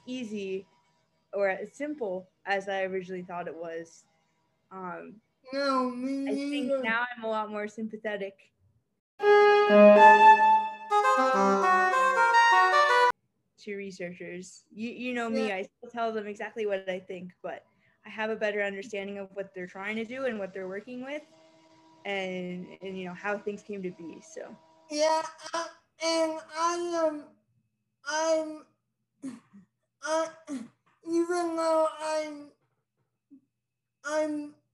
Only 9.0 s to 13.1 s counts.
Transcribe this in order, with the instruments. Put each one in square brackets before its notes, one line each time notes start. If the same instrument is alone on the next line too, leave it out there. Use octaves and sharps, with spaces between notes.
[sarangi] G#4
G#3
A5
[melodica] G#4
C5
C4
G3
F#4
C5
A#4
A#5
F#4
D5
B4